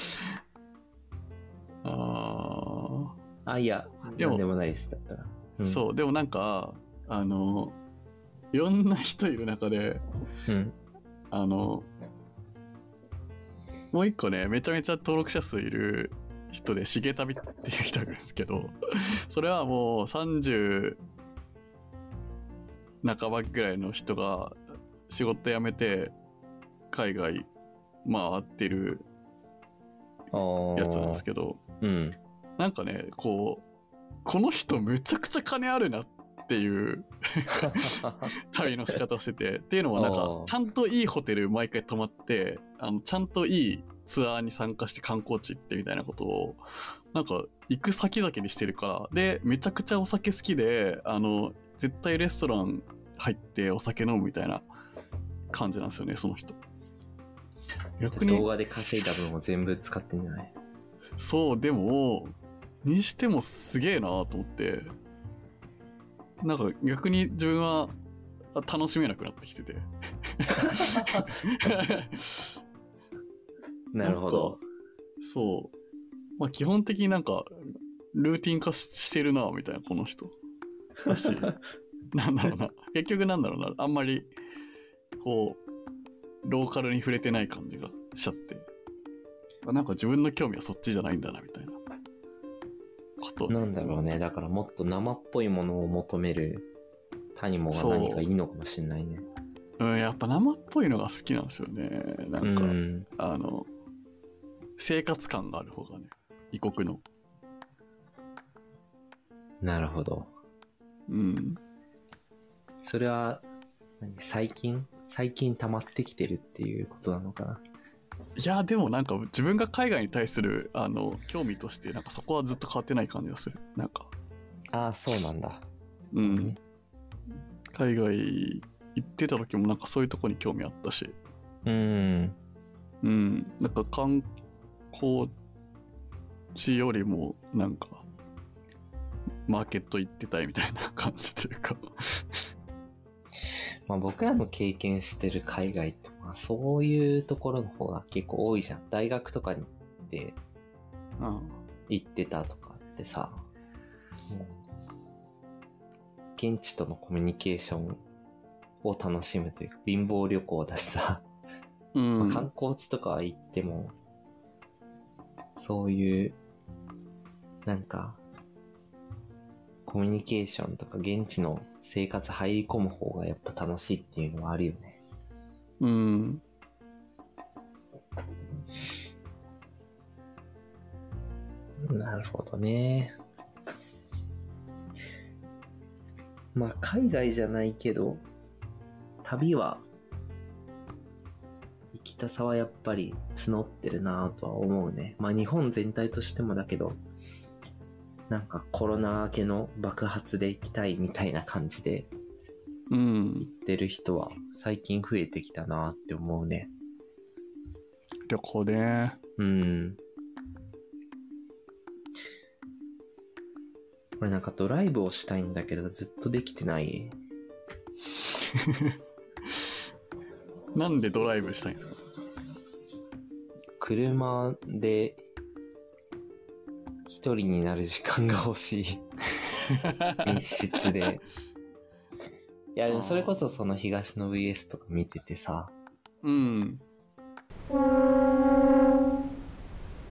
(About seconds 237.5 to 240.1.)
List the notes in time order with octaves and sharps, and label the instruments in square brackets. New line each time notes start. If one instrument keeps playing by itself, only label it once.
[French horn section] C4 C#4